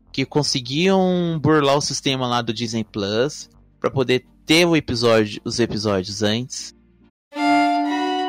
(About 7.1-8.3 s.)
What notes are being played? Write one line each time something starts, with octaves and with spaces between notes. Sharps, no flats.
D4 F5
F#4 B5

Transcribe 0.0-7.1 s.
que conseguiam burlar o sistema lá do Disney Plus para poder ter o episódio, os episódios antes